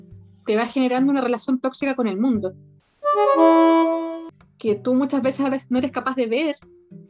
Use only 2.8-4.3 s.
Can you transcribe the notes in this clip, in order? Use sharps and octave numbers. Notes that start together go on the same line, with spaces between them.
D5
G#4
C#5
E4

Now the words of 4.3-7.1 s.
que tú muchas veces a veces no eres capaz de ver